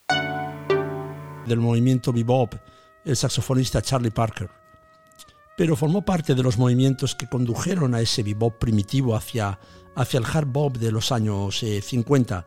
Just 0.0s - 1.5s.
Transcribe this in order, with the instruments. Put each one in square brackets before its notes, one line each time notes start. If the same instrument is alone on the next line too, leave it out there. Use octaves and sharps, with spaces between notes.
[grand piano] F#2 D3 A3 D4 [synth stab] F#5
[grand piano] F#2 D3 A3 D4 [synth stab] G4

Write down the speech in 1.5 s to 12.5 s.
del movimiento bebop, el saxofonista Charlie Parker. Pero formó parte de los movimientos que condujeron a ese bebop primitivo hacia, hacia el hard bop de los años 50